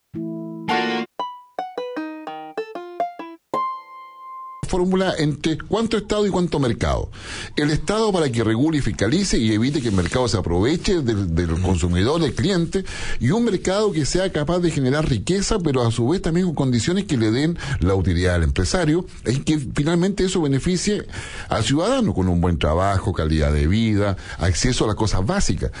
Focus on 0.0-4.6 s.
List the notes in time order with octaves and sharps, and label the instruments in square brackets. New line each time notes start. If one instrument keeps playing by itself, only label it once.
[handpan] E3 A3 E4
[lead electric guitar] A#3 [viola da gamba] D4 F4 F#4 [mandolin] A4 F#5 C#6
[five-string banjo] B5
F#5
B4
D#4
D#3
A4
F4
F5
E4
[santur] C6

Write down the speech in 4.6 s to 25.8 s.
fórmula entre cuánto Estado y cuánto mercado. El Estado para que regule y fiscalice y evite que el mercado se aproveche del, del consumidor, del cliente, y un mercado que sea capaz de generar riqueza, pero a su vez también con condiciones que le den la utilidad al empresario, y que finalmente eso beneficie al ciudadano con un buen trabajo, calidad de vida, acceso a las cosas básicas.